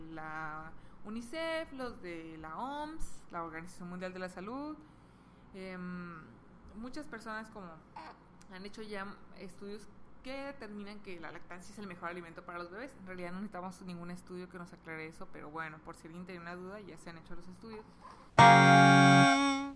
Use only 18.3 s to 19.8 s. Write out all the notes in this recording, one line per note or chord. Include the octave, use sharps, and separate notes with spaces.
C#3 F#3 A#3 C#4 G#4 F5 G5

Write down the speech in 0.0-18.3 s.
la UNICEF, los de la OMS, la Organización Mundial de la Salud. Em, muchas personas como han hecho ya estudios que determinan que la lactancia es el mejor alimento para los bebés. En realidad no necesitamos ningún estudio que nos aclare eso, pero bueno, por si alguien tiene una duda, ya se han hecho los estudios.